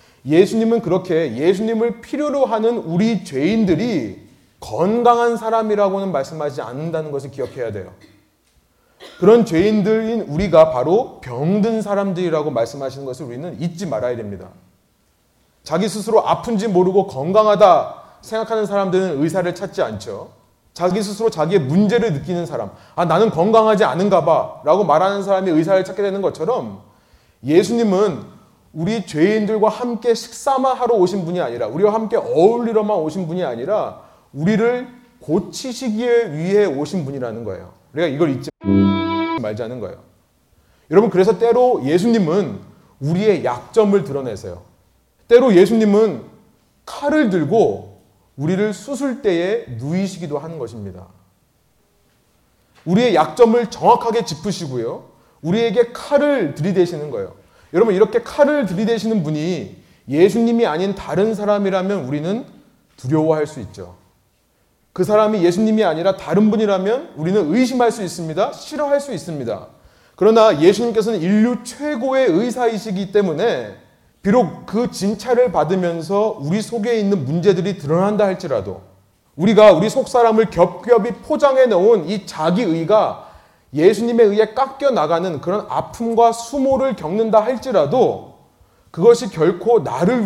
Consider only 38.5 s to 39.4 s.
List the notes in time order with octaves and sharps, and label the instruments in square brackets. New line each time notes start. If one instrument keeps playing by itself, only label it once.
[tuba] G2 [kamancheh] E4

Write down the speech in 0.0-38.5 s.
예수님은 그렇게 예수님을 필요로 하는 우리 죄인들이 건강한 사람이라고는 말씀하지 않는다는 것을 기억해야 돼요. 그런 죄인들인 우리가 바로 병든 사람들이라고 말씀하시는 것을 우리는 잊지 말아야 됩니다. 자기 스스로 아픈지 모르고 건강하다 생각하는 사람들은 의사를 찾지 않죠. 자기 스스로 자기의 문제를 느끼는 사람, 아, 나는 건강하지 않은가 봐 라고 말하는 사람이 의사를 찾게 되는 것처럼 예수님은 우리 죄인들과 함께 식사만 하러 오신 분이 아니라 우리와 함께 어울리러만 오신 분이 아니라 우리를 고치시기 위해 오신 분이라는 거예요. 우리가 이걸 잊지